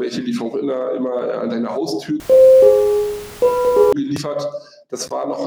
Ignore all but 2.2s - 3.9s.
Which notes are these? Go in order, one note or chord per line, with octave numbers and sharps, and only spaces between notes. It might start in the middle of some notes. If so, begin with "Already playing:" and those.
C5
G#4
B4
B4
G#4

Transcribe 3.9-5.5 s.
geliefert. Das war noch